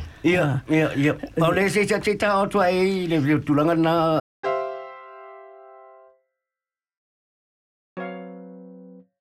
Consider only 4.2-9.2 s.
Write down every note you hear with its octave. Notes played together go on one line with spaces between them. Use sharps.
G4 C5 E5 F5
F#3 C4 B4 C#5 F5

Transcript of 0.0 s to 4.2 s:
Ia, ia, ia. Au le se te ta o tua e le le tulanga na